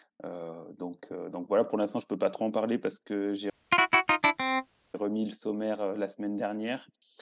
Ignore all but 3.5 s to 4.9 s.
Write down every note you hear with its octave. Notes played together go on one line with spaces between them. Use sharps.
F4
E4 F#4
E4 F#4
D#4 F4
D4 E4
C4